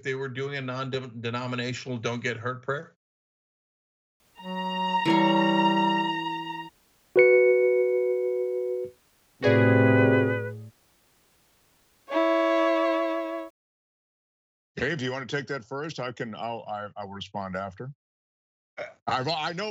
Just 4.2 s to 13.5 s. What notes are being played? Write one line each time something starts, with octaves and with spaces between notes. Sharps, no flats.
F#3 A#5
E3 G3 C#5 F5
F#4 B4 C#7
A2 C3 F#4 G#4 B4 D5
E4 C#5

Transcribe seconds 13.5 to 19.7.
Dave, do you want to take that first? I can. I'll. I, I will respond after. I, I know